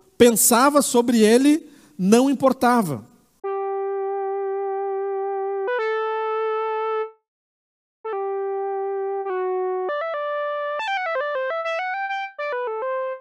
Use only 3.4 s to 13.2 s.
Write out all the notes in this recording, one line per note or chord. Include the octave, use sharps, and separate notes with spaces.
G4
B4
A4
A4
G4
G4
F#4
D5
E5
D5
A5
G5
F#5
E5
C5
D5
C5
E5
E5
F#5
G5
G5
D5
B4
A4
C5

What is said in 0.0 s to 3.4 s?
pensava sobre ele, não importava.